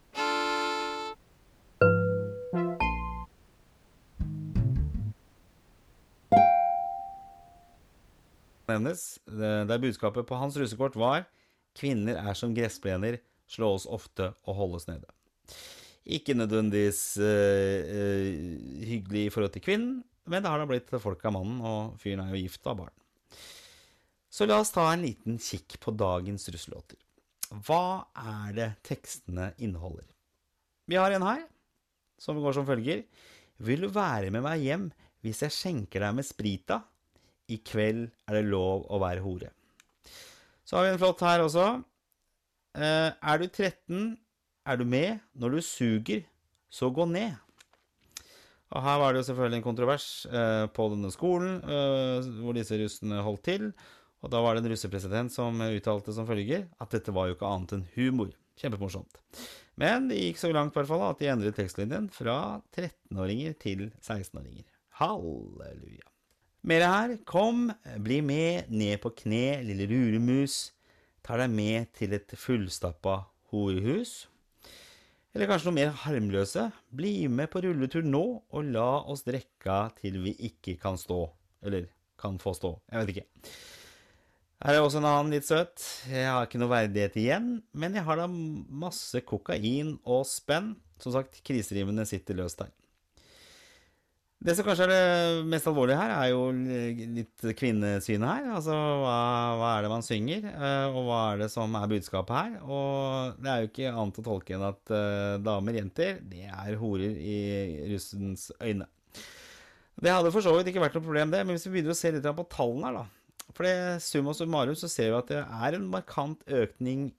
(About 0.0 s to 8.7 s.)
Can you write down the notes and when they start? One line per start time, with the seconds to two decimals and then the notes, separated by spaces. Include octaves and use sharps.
0.15 D4 F4 A4
1.81 G#2 F3 B4
2.53 F3 F4 E5
2.80 A#1 A5 C6
4.19 G#2 D#3
4.55 A2 C3
4.76 D2 D3
4.94 G#2 A#3
6.32 F5 G5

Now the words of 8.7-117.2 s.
nevnes, der budskapet på hans russekort var 'Kvinner er som gressplener, slå oss ofte og holdes nede'. Ikke nødvendigvis øh, øh, hyggelig i forhold til kvinnen, men det har da blitt folk av mannen, og fyren er jo gift og har barn. Så la oss ta en liten kikk på dagens russelåter. Hva er det tekstene inneholder? Vi har en her, som går som følger. Vil du være med meg hjem hvis jeg skjenker deg med sprita? I kveld er det lov å være hore. Så har vi en flott her også. Eh, er du 13, er du med. Når du suger, så gå ned. Og her var det jo selvfølgelig en kontrovers eh, på denne skolen, eh, hvor disse russene holdt til. Og da var det en russepresident som uttalte som følger at dette var jo ikke annet enn humor. Kjempemorsomt. Men det gikk så langt i hvert fall at de endret tekstlinjen fra 13-åringer til 16-åringer. Halleluja. Mer her. Kom, bli med, ned på kne, lille ruremus. Tar deg med til et fullstappa horehus. Eller kanskje noe mer harmløse. Bli med på rulletur nå, og la oss drikke til vi ikke kan stå. Eller kan få stå. Jeg vet ikke. Her er også en annen litt søt. Jeg har ikke noe verdighet igjen, men jeg har da masse kokain og spenn. Som sagt, kriserimene sitter løst der. Det som kanskje er det mest alvorlige her, er jo litt kvinnesynet her. Altså hva, hva, er det man synger, eh, og hva er det som er budskapet her? Og det er jo ikke annet å tolke enn at uh, damer, jenter, det er horer i russens øyne. Det hadde for så vidt ikke vært noe problem, det, men hvis vi begynner å se litt på tallene her, da. For det summa summarum så ser vi at det er en markant økning